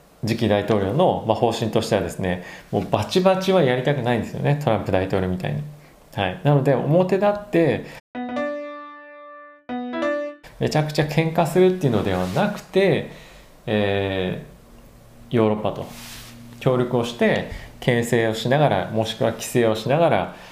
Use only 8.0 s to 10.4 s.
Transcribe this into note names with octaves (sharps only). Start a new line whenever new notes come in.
B3
B3
D4
B3
E4
D4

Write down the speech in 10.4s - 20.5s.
めちゃくちゃ喧嘩するっていうのではなくて、えー、ヨーロッパと協力をして牽制をしながらもしくは規制をしながら